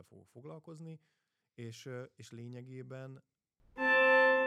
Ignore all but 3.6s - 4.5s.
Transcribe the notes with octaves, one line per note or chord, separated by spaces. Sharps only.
C4 A5